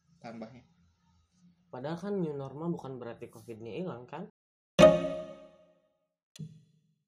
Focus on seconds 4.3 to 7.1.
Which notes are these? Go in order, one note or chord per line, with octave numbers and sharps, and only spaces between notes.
F3 C#4 D#5